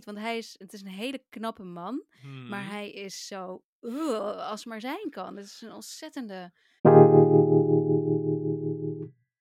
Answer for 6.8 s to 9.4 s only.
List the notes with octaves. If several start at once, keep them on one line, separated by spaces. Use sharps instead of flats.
A#2 D#3 D#4 F4 G4 G#4